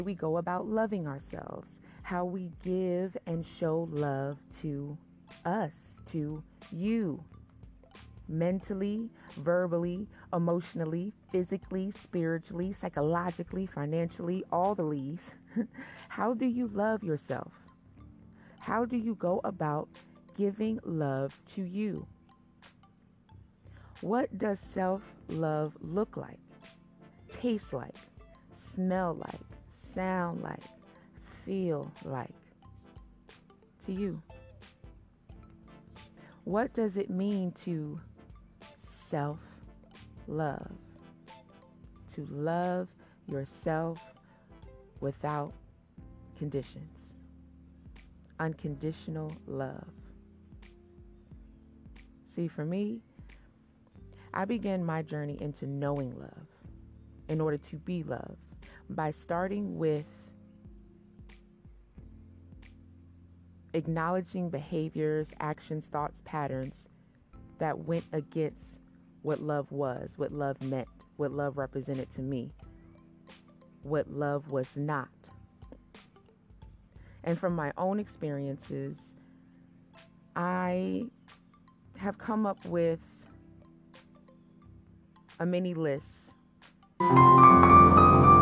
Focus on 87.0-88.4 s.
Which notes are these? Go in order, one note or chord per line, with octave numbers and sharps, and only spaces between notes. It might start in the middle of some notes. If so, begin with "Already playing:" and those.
Already playing: F3 B5
C3
C6
C3
D6
C#6
F2
C#6
G1 D6
G1 D6
D#6
C3
D6